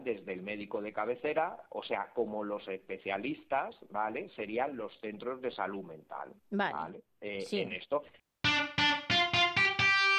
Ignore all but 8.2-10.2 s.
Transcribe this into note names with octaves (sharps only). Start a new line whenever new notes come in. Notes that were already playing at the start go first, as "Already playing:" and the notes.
D4
D4
F4
F4
G4
G4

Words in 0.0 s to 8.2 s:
desde el médico de cabecera, o sea, como los especialistas, ¿vale? Serían los centros de salud mental, Vale. Eh, Sí. En esto.